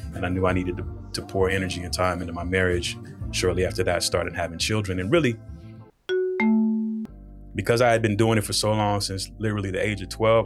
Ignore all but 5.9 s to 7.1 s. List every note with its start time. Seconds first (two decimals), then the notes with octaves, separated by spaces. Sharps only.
6.09 F#4
6.40 A3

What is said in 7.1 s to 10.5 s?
because I had been doing it for so long, since literally the age of 12,